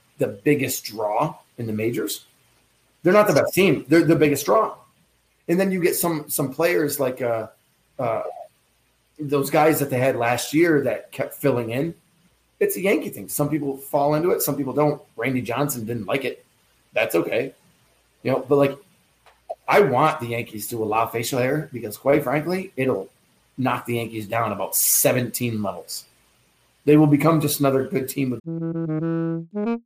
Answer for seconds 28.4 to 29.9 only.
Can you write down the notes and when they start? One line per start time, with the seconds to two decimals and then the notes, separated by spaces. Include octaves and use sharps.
28.46 E3
28.59 E3
28.73 E3
28.87 D#3
29.00 E3
29.55 G#3
29.65 A#3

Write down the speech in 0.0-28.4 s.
the biggest draw in the majors. They're not the best team. They're the biggest draw. And then you get some some players like uh, uh, those guys that they had last year that kept filling in. It's a Yankee thing. Some people fall into it, some people don't. Randy Johnson didn't like it. That's okay. You know, but like I want the Yankees to allow facial hair because quite frankly, it'll knock the Yankees down about 17 levels. They will become just another good team with